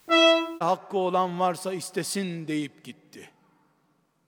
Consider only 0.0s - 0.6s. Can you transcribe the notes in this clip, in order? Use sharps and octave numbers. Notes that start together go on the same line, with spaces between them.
E4 E5